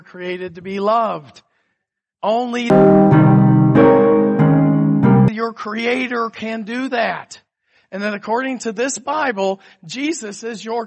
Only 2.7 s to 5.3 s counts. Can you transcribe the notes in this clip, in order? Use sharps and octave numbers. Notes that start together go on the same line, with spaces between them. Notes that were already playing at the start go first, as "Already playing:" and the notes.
Already playing: D#3 G3 C4 D#4 G4
C3 D#3 G3
G#3 C4 D#4 A#4 C#5
D#3 G#3 C#4
C3 G3 A#3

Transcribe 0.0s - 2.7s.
created to be loved. Only